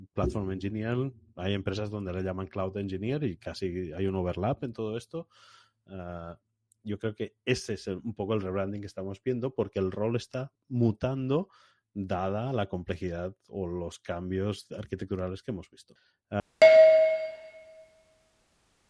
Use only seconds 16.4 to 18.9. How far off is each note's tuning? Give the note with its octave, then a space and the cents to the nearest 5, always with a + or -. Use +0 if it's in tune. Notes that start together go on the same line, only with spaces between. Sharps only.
D#5 +40